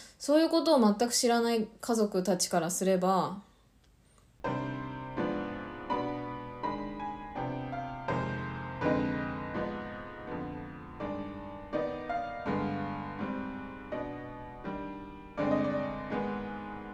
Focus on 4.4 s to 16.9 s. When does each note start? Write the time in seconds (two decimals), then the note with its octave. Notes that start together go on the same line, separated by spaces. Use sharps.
4.44 C3 D#3 G3 D4 C5
5.17 G#2 F3 B3 D4
5.90 B2 B3 D4 B5
6.63 D#3 G#3 D4 B5
7.00 G#5
7.35 C3 F3 B3 D4 G5
7.72 F5
8.08 F2 C3 D#3 G#3 C5
8.81 F2 D3 G#3 C4 D#4 B4
9.54 G#2 F3 B3 D#4
10.27 F2 D3 F3 B3
11.00 G2 D#3 G#3 D4 D5
11.73 D#3 B3 D#4 D5
12.09 F5
12.46 G2 D3 G#3 B3
13.19 G#2 G3 C4
13.92 B2 B3 D4 D#5
14.64 D#3 G3 D4
15.37 G2 D3 G#3 C4 D5
15.51 D#5
15.64 D5
16.10 G#2 D#3 G#3 B3